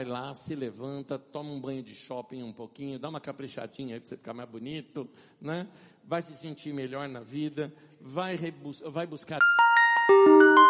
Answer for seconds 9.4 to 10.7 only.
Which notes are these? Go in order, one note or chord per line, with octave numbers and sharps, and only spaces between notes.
F6
A#5
A#6
A#5
G4
D#4
F#6
C6